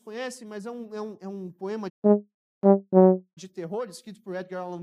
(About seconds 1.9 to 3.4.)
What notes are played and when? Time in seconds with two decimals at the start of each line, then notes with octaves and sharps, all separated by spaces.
2.04 G#3
2.64 G3
2.93 F#3